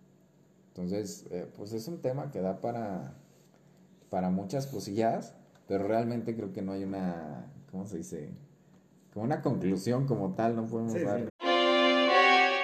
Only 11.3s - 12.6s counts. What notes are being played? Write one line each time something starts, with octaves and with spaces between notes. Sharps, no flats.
C4 F4 D5
F#4 G4 C#5